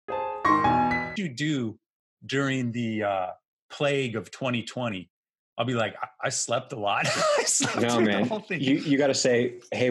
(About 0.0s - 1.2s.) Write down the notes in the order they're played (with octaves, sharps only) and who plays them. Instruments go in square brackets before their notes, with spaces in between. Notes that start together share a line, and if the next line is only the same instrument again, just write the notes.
[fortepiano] G#4 C5 A5
[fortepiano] G#2 D#3 [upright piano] C6 C#6 A#6
[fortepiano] E2 B2 [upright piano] G#5
[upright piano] B6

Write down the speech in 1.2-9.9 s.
you do during the uh plague of 2020? I'll be like, I, I slept a lot. I slept No, man. the whole thing. You you got to say, hey,